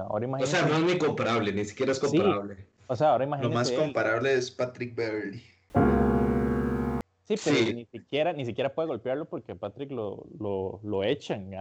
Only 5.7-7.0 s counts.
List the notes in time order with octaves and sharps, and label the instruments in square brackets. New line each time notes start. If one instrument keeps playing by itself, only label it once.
[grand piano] C#2 B2 A#3 C#4